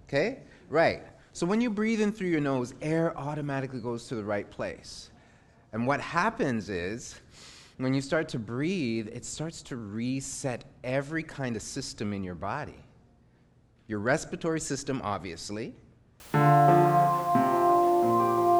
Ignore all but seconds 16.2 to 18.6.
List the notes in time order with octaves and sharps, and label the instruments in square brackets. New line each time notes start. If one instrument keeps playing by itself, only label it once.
[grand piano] D3 [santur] F4
[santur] D4
[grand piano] F3 [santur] D4
[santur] F4
C4
F3
[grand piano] C3 [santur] C4
[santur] F3
D4
D4
[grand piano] A#2 [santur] C5
[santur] G4
F3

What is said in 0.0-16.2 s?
Okay? Right. So when you breathe in through your nose, air automatically goes to the right place. And what happens is, when you start to breathe, it starts to reset every kind of system in your body your respiratory system, obviously,